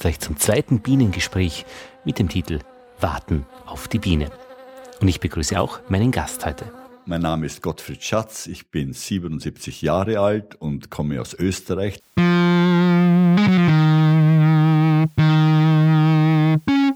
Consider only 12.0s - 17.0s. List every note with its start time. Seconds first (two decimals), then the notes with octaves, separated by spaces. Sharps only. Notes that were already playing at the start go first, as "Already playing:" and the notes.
12.18 F3
13.37 G#3
13.48 F#3
13.57 F3
13.68 D#3
15.18 D#3
16.68 C#4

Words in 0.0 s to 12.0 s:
euch zum zweiten Bienengespräch mit dem Titel Warten auf die Biene. Und ich begrüße auch meinen Gast heute. Mein Name ist Gottfried Schatz, ich bin 77 Jahre alt und komme aus Österreich,